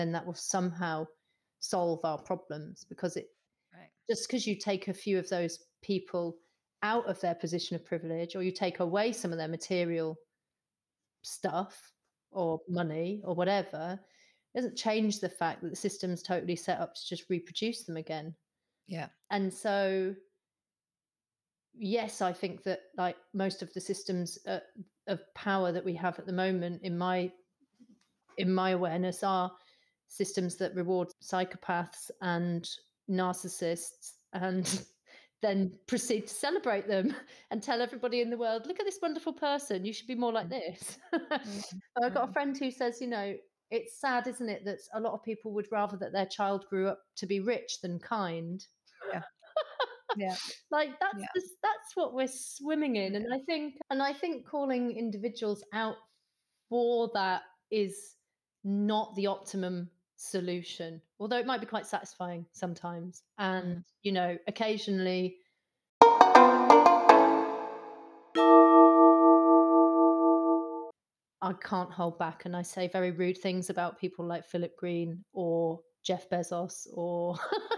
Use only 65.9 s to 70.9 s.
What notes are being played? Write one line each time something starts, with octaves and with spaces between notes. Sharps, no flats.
A#4
F#4
B3 C4 F4
D4 A#4
F4
E3 A3 C#4
E4 A#4 E5 A5 D6